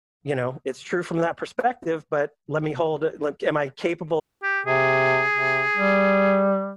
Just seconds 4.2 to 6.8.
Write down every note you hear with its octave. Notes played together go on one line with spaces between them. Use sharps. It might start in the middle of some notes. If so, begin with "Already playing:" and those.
G4
C3 G#4
C3
G3